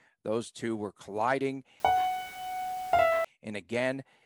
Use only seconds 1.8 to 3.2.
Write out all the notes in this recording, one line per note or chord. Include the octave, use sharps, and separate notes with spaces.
F#5
F5
E5